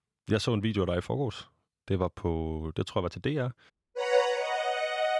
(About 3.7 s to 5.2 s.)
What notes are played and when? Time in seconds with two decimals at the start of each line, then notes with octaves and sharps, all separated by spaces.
3.94 B4 C#5 F#5 A#5
4.38 D#5 F#5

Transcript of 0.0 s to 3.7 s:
jeg så en video af dig i forgårs. Det var på, det tror jeg var til DR.